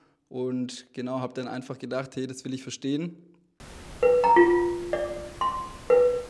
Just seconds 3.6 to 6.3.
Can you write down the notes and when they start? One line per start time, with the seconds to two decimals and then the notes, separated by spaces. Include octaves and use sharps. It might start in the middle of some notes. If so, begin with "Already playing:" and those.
4.03 B4
4.24 A#5
4.36 F4
4.93 D5
5.41 C6
5.90 B4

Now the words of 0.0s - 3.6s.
und genau, habe dann einfach gedacht, hey, das will ich verstehen